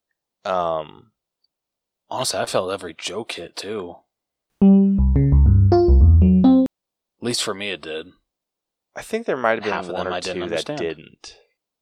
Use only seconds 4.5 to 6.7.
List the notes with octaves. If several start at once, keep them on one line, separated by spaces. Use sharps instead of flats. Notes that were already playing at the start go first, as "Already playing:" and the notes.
G3
C2
C#3
C#2
G2
F4
C2
E2
F#3
C4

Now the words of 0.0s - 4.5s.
Um Honestly, I felt every joke hit too.